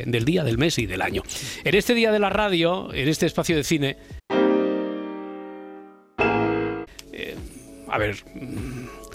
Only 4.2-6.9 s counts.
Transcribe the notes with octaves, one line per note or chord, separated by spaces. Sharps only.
G3 A#3 C4 D#4 G4
A1 A#3 E4 G#4 A#4 E7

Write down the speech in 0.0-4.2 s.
del día, del mes y del año. En este día de la radio, en este espacio de cine,